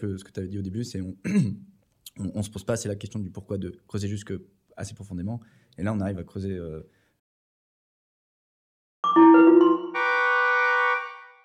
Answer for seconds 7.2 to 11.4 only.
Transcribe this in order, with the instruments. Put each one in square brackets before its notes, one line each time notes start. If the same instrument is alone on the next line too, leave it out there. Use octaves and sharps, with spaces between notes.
[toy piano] D6
E4
B4
F4
C6
[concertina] B4 G5 A#5 C#6 D6